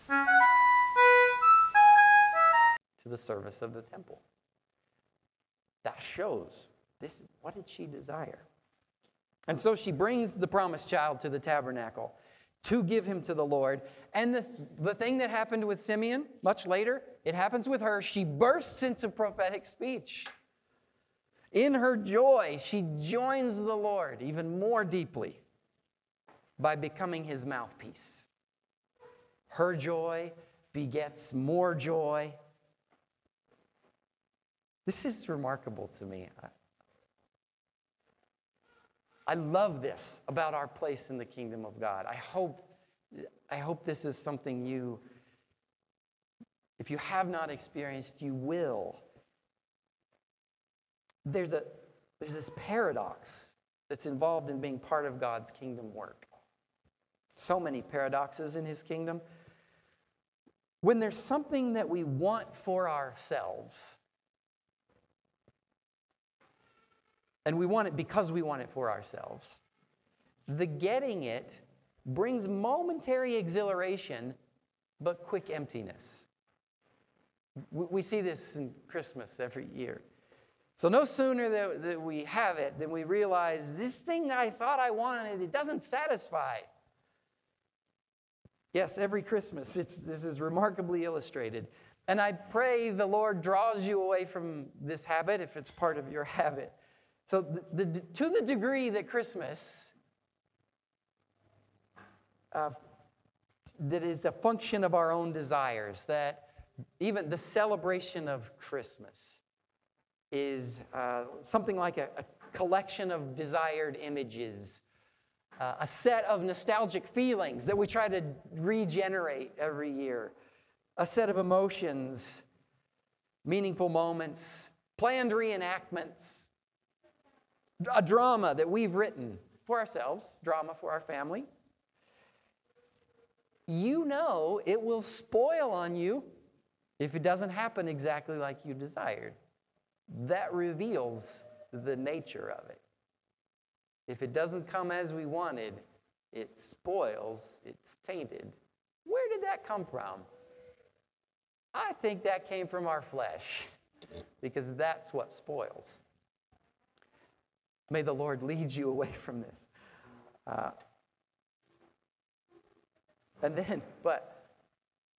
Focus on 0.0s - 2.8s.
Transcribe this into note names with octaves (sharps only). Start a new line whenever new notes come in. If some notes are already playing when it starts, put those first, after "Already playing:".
C#4
F#5
B5
B4
E6
G#5
G#5
E5
A#5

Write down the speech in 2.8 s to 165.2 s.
to the service of the temple. That shows this, what did she desire? And so she brings the promised child to the tabernacle to give him to the Lord. And this, the thing that happened with Simeon much later, it happens with her. She bursts into prophetic speech. In her joy, she joins the Lord even more deeply by becoming his mouthpiece. Her joy begets more joy. This is remarkable to me. I love this about our place in the kingdom of God. I hope, I hope this is something you, if you have not experienced, you will. There's, a, there's this paradox that's involved in being part of God's kingdom work. So many paradoxes in his kingdom. When there's something that we want for ourselves, and we want it because we want it for ourselves. The getting it brings momentary exhilaration, but quick emptiness. We see this in Christmas every year. So, no sooner that, we have it than we realize this thing that I thought I wanted, it doesn't satisfy. Yes, every Christmas, this is remarkably illustrated. And I pray the Lord draws you away from this habit if it's part of your habit. So, the, the, to the degree that Christmas, uh, that is a function of our own desires, that even the celebration of Christmas is uh, something like a, a, collection of desired images, uh, a set of nostalgic feelings that we try to regenerate every year, a set of emotions, meaningful moments, planned reenactments a drama that we've written for ourselves, drama for our family, you know it will spoil on you if it doesn't happen exactly like you desired. That reveals the nature of it. If it doesn't come as we wanted, it spoils, it's tainted. Where did that come from? I think that came from our flesh because that's what spoils. May the Lord lead you away from this. Uh, and then, but